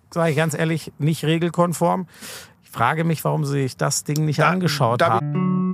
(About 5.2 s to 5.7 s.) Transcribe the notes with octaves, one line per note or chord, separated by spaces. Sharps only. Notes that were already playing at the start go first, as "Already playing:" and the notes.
Already playing: D3
F#3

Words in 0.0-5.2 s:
sage ich ganz ehrlich, nicht regelkonform. Ich frage mich, warum sie sich das Ding nicht Da- angeschaut da haben.